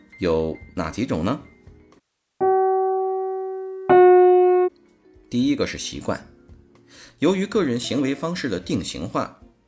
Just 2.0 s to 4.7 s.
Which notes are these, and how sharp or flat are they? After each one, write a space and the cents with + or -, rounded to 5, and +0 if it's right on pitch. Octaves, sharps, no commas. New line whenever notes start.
F#4 +45
F#4 -35